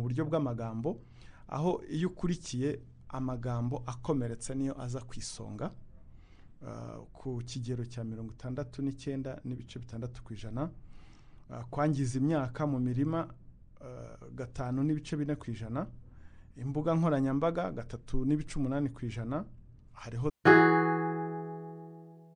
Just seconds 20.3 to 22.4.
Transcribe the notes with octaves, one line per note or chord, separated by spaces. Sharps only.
E3 F#4 G#4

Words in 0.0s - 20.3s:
buryo bw'amagambo aho iyo ukurikiye amagambo akomeretsa niyo aza ku isonga. Ku kigero cya mirongo itandatu n'icyenda n'ibice bitandatu ku ijana Uh, kwangiza imyaka mu mirima uh, gatanu n'ibice bine ku ijana imbuga nkoranyambaga gatatu n'ibice umunani ku ijana hariho